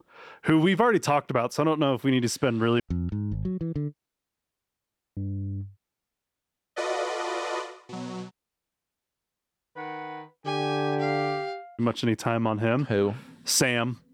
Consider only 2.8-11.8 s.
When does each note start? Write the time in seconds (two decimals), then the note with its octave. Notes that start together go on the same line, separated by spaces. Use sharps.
2.90 F2
3.12 G#2
3.32 G#1
3.45 F#3
3.61 E3
3.76 D3
5.17 G2
6.76 F4 F#4 A4 B4 D5 D#5
7.89 B2 F#3
9.75 D#3 B4 F#5
10.46 D3 G4 G#5
11.00 F5